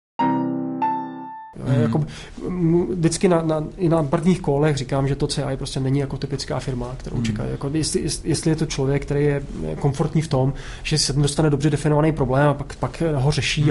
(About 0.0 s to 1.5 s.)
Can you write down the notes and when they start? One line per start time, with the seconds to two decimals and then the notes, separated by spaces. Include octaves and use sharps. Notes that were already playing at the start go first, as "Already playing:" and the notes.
0.19 C3 E3 G3 C4 A#5
0.82 A5